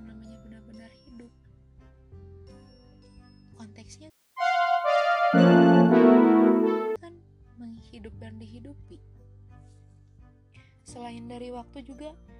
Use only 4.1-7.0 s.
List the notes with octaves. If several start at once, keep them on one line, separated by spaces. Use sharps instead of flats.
F5 F#5 C6
D5 D#5 F5
F3 A3 A#3 C#4 A5 F#6
A3 B3 E4 F#4 A#4
A4